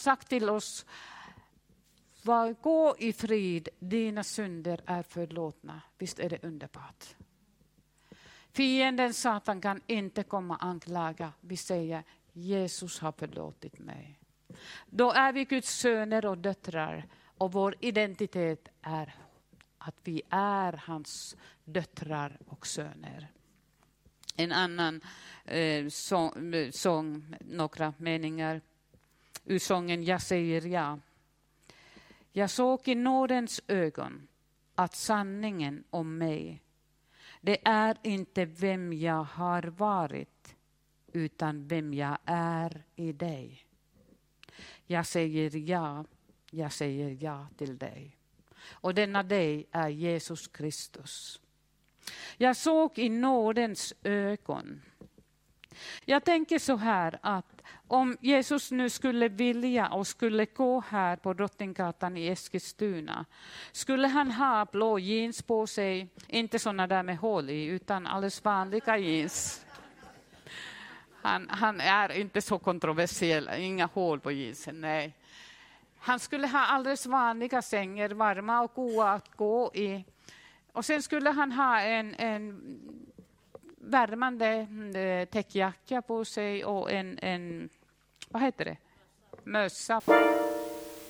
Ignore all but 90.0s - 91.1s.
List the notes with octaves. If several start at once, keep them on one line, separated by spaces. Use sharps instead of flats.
D#4 E4 A4 A#4 D5 F5